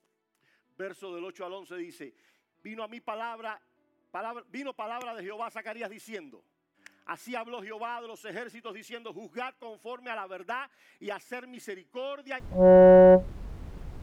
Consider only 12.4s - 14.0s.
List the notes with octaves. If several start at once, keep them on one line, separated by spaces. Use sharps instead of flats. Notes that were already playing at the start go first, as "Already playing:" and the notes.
F#3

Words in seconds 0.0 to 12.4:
verso del 8 al 11 dice, vino a palabra, palabra, vino palabra de Jehová a Zacarías diciendo, así habló Jehová de los ejércitos diciendo, juzgad conforme a la verdad y hacer misericordia